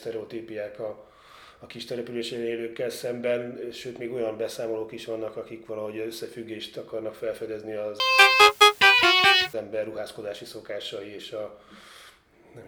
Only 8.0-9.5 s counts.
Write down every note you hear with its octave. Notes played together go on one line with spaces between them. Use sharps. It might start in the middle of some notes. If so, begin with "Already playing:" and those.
Already playing: C5
G4
G#4
G#4
G4 B4
F4 F#4
F#4 G4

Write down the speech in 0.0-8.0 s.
sztereotípiák a, a kis településen élőkkel szemben, sőt még olyan beszámolók is vannak, akik valahogy összefüggést akarnak felfedezni az